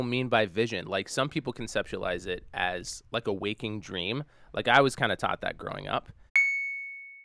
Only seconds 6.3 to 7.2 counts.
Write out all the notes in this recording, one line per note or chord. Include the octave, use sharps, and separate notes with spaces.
C#7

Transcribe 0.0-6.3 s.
mean by vision. Like some people conceptualize it as like a waking dream. Like I was kind of taught that growing up.